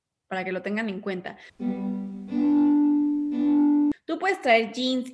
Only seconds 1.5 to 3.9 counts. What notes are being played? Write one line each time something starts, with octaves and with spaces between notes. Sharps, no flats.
G3 B3
B3 D4
B3 D4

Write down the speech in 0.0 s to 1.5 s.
para que lo tengan en cuenta.